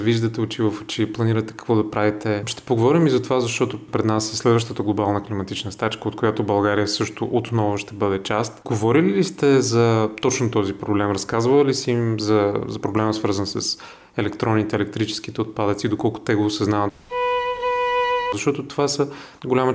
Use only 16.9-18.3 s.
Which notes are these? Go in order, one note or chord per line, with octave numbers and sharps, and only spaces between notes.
B4
B4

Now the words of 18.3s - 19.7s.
Защото това са голяма